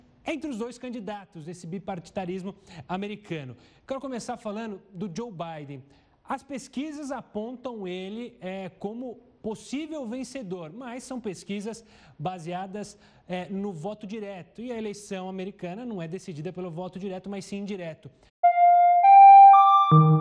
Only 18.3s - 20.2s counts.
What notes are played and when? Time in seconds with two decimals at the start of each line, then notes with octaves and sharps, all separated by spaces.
18.43 F5
19.03 G5
19.53 D6
19.92 D#3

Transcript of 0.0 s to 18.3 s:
entre os dois candidatos desse bipartidarismo americano. Quero começar falando do Joe Biden. As pesquisas apontam ele é, como possível vencedor, mas são pesquisas baseadas é, no voto direto. E a eleição americana não é decidida pelo voto direto, mas sim indireto.